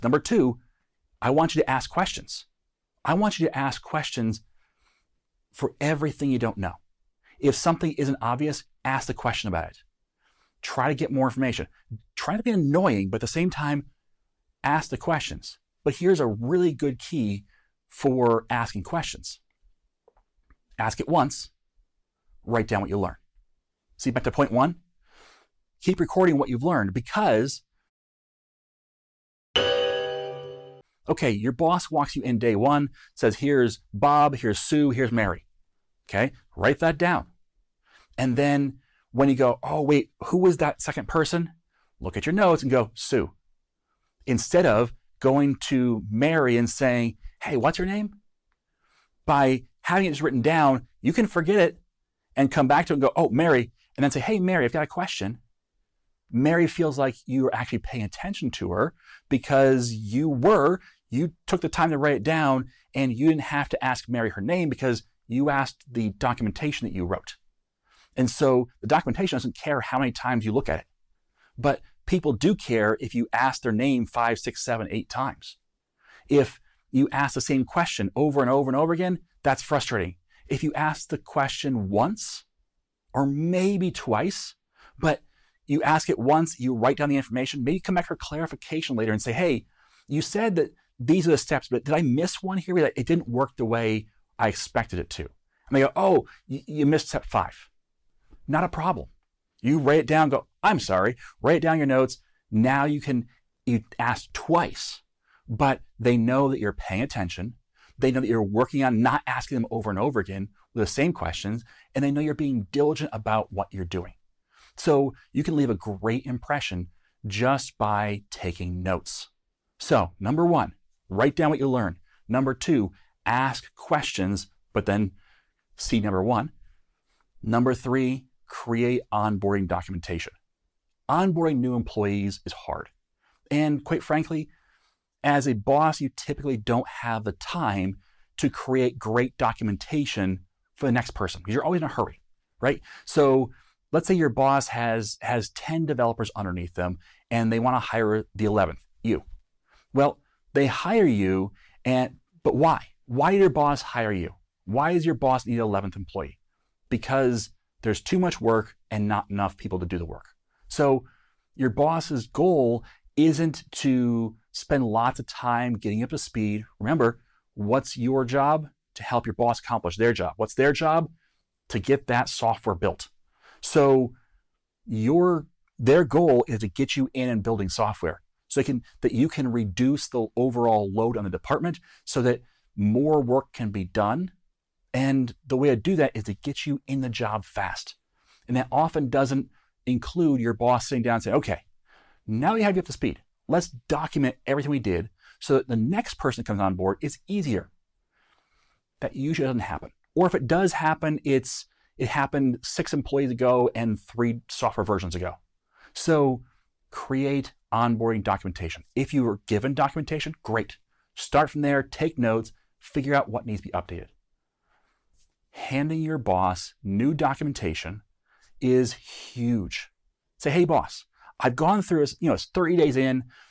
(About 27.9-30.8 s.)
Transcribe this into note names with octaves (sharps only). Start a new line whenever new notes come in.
C#3 G4 B4 C#5 D#5 F#7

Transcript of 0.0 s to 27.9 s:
Number two, I want you to ask questions. I want you to ask questions for everything you don't know. If something isn't obvious, ask the question about it. Try to get more information. Try to be annoying, but at the same time, ask the questions. But here's a really good key for asking questions. Ask it once, write down what you learn. See, back to point one. Keep recording what you've learned because,